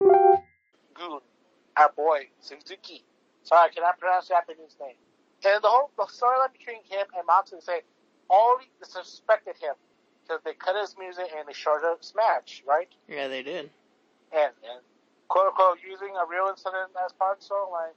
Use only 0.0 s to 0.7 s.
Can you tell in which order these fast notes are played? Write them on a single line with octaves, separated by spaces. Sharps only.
G4 F#4 F5 G5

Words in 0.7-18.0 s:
Goon, our boy, Suzuki. Sorry, I cannot pronounce Japanese name. And the whole the storyline between him and say only disrespected him because they cut his music and they showed his match, right? Yeah, they did. And, and quote unquote using a real incident as part of the storyline.